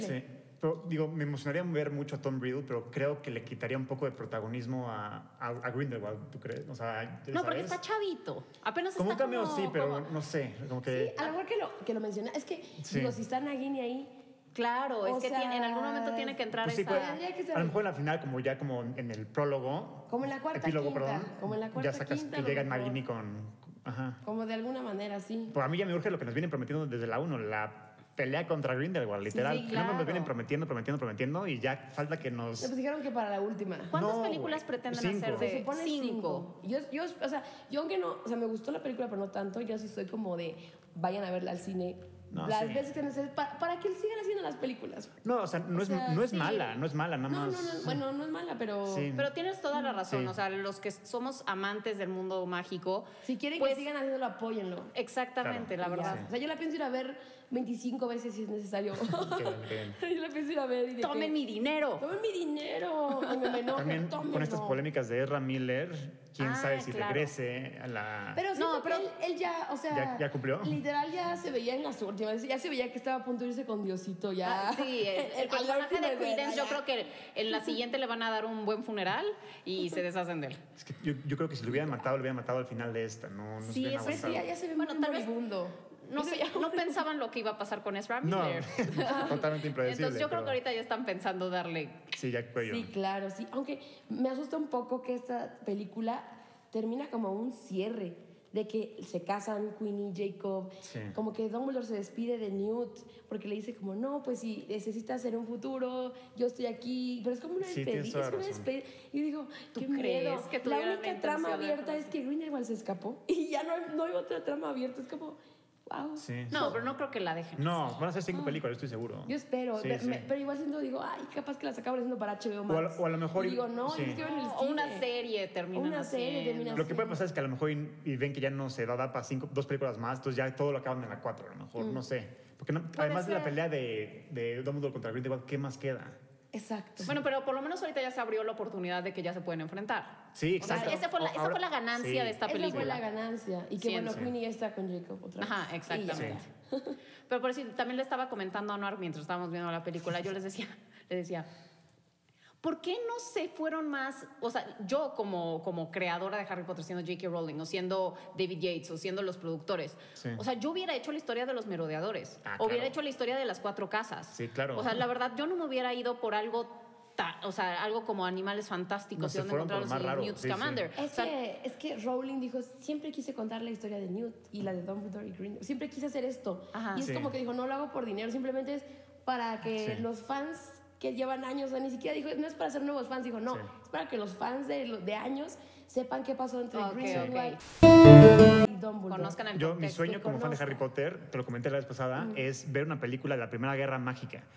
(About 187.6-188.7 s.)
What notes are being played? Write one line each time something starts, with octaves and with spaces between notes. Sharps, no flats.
E4
D3
A3
A3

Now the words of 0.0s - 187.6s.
Sí. Pero digo, me emocionaría ver mucho a Tom Riddle, pero creo que le quitaría un poco de protagonismo a, a, a Grindelwald, ¿tú crees? O sea, No, porque está chavito. Apenas Como un está cameo, como- sí, pero como- no sé, como Sí, que... a lo mejor que lo, que lo menciona, es que, Sí. digo, si está Nagini ahí, Claro, es que tiene- en algún momento tiene que entrar Pues sí, esa... pues, a lo mejor en la final, como ya como en el prólogo... Como en la cuarta, Epílogo, quinta, perdón. como en la cuarta, Ya sacas quinta, que llega. Nagini con... Ajá. como de alguna manera, sí. Pues a mí ya me urge lo que nos vienen prometiendo desde la 1, la pelea contra Grindelwald, literal. sí, Que no nos claro. vienen prometiendo, prometiendo, prometiendo y ya falta que nos... Pues dijeron que para la última. ¿Cuántas No, películas pretenden Cinco. hacer de Se supone cinco? cinco. Yo, yo, o sea, yo aunque no, o sea, me gustó la película, pero no tanto. Yo sí soy como de, vayan a verla al cine. No, las sí. veces que necesiten, para, para que sigan haciendo las películas. No, o sea, no, O es, sea, no es sí. mala, no es mala, nada No, más... no, no, bueno, no es mala, pero Sí. Pero tienes toda la razón, Sí. o sea, los que somos amantes del mundo mágico, si quieren pues, que sigan haciéndolo, apóyenlo. Exactamente, Claro. la verdad. O sea, yo la pienso ir a ver 25 veces si es necesario. Bien, bien. yo la pienso ir a ver y de Tomen que, mi dinero. Tomen mi dinero. Me, enojo, También tómenlo. con estas polémicas de Ezra Miller, quién Ah, sabe si claro. regrese a la... Pero No, pero- él, él ya, o sea... ¿Ya- ya cumplió? Literal ya se veía en últimas, ya se veía que estaba a punto de irse con Diosito, ya. Ah, sí, el, personaje de escena, Credence, yo creo que en la siguiente le van a dar un buen funeral y se deshacen de él. Es que yo, yo creo que si lo hubieran matado, lo hubieran matado al final de esta, no, no se Sí, hubieran eso sí, ya, se ve Bueno, muy tal vez-. No, sé, ya- no pensaban lo que iba a pasar con Ezra No, Miller. totalmente impredecible. Entonces yo creo que ahorita ya están pensando darle... Sí, ya cuello. Sí, claro, sí. Aunque me asusta un poco que esta película termina como un cierre de que se casan Queenie y Jacob, Sí. como que Dumbledore se despide de Newt porque le dice como no, pues si necesitas hacer un futuro, yo estoy aquí, pero es como una Sí, despedida, es una despedida. Y digo, ¿Tú qué crees miedo. que la única trama abierta es que Grindelwald se escapó y ya no hay, no hay otra trama abierta, es como wow. Sí. No, pero no creo que la dejen. No, van a ser cinco películas, estoy seguro. Yo espero, Sí, me- sí. me- pero igual siento, digo, ay, capaz que las acaban haciendo para HBO O a Max. lo- o a lo mejor Y digo, no, sí. es que en el O una serie termina Una serie termina Lo que puede pasar es que a lo mejor y, y ven que ya no se da, da para cinco, dos películas más, entonces ya todo lo acaban en la cuatro, a lo mejor, Mm. no sé. Porque no- además de la pelea de, de Dumbledore contra Grindelwald, ¿qué más queda? Exacto. Bueno, pero por lo menos ahorita ya se abrió la oportunidad de que ya se pueden enfrentar. Sí, O sea, exacto. esa fue la, esa Ahora- fue la ganancia sí. de esta Esa película. fue la ganancia. Y que bueno. Queenie ya está con Jacob otra vez. Ajá, exactamente. Pero por decir, también le estaba comentando a Noar mientras estábamos viendo la película, yo les decía, le decía, ¿por qué no se fueron más? O sea, yo como, como creadora de Harry Potter, siendo J.K. Rowling, o siendo David Yates, o siendo los productores, Sí. o sea, yo hubiera hecho la historia de los merodeadores, Ah, o hubiera claro. hecho la historia de las cuatro casas. Sí, claro. O sea, la verdad, yo no me hubiera ido por algo, o sea, algo como animales fantásticos No, y se donde encontrarlos más raro, Newt sí, sí. Scamander. Es, O sea, que, es que Rowling dijo, siempre quise contar la historia de Newt y la de Dumbledore y Green. Siempre quise hacer esto. Ajá. Y es Sí. como que dijo, no lo hago por dinero, simplemente es para que Sí. los fans que llevan años, o sea, ni siquiera dijo, no es para hacer nuevos fans, dijo, no, Sí. es para que los fans de, de años sepan qué pasó entre Ok, Grindelwald ok.